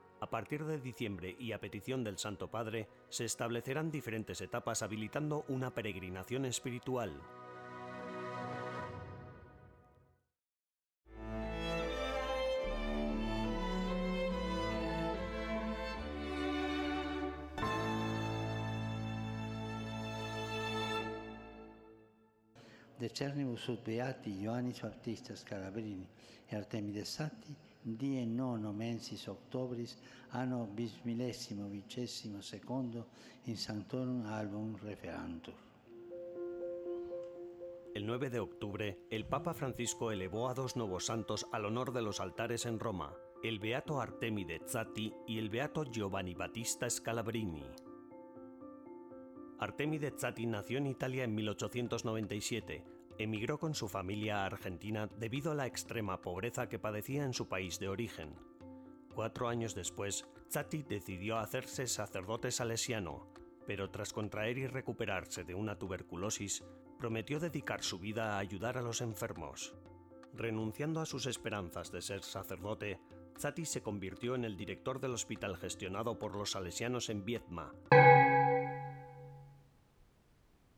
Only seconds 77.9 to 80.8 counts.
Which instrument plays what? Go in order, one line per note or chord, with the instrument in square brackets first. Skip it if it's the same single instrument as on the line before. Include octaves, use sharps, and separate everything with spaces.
[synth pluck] C#3 B4 G5 G#5 B6 C#7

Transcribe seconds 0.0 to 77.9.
a partir de diciembre y a petición del Santo Padre, se establecerán diferentes etapas habilitando una peregrinación espiritual. Decernibus ut beati Ioannis Baptistas Scalabrini e Artemide die nono mensis octobris, anno bismillesimo vicesimo secondo, in Sanctorum Album Referantur. El 9 de octubre, el Papa Francisco elevó a dos nuevos santos al honor de los altares en Roma, el Beato Artemide Zatti y el Beato Giovanni Battista Scalabrini. Artemide Zatti nació en Italia en 1897. Emigró con su familia a Argentina debido a la extrema pobreza que padecía en su país de origen. Cuatro años después, Zatti decidió hacerse sacerdote salesiano, pero tras contraer y recuperarse de una tuberculosis, prometió dedicar su vida a ayudar a los enfermos. Renunciando a sus esperanzas de ser sacerdote, Zatti se convirtió en el director del hospital gestionado por los salesianos en Viedma,